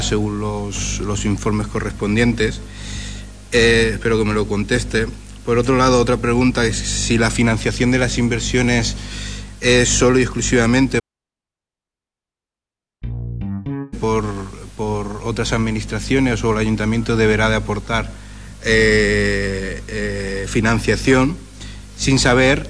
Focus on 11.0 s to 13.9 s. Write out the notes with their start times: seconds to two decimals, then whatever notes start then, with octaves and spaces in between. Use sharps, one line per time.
13.03 A#1
13.41 G2
13.66 C#3